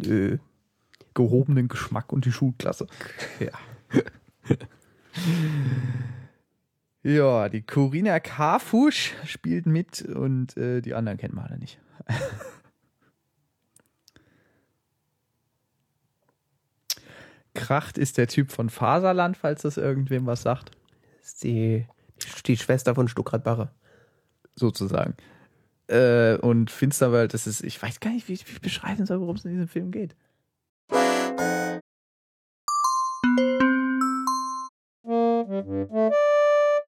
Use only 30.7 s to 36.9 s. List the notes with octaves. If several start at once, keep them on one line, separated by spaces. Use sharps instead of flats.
F#3 C4 D4 E4 G#4 B4 F5
F2 D#4 F#5
D6
C6
B3
C5
C4
E6
C6
A#3
G3
G2
A3
D5